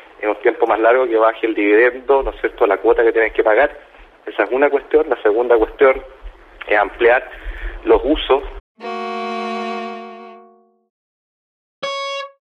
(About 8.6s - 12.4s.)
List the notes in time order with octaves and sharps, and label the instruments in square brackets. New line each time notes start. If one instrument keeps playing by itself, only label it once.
[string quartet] A3 A#3 F#4
[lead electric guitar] C#5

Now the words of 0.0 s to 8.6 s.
en un tiempo más largo que baje el dividendo, ¿no es cierto?, la cuota que tienen que pagar. Esa es una cuestión. La segunda cuestión es ampliar los usos